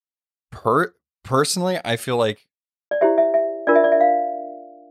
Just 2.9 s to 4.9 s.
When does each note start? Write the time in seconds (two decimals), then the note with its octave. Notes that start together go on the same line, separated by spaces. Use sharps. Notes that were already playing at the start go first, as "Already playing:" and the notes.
2.91 D5
3.01 E4 G4 C5 E5
3.18 E5
3.34 E5
3.67 D4 F4 A#4 D5
3.75 E5
3.84 D5
3.92 E5
4.01 F5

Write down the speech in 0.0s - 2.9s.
Per personally, I feel like